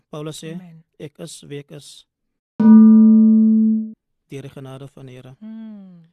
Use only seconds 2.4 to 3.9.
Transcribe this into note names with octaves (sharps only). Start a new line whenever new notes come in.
A3